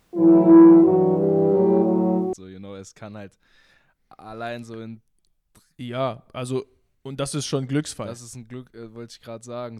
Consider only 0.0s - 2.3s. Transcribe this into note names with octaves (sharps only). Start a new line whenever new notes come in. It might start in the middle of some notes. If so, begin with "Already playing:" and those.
A2 E3 F#3 E4
G2 E3 F#3 F#4
G3 G4
A2 F#3
F#3 F#4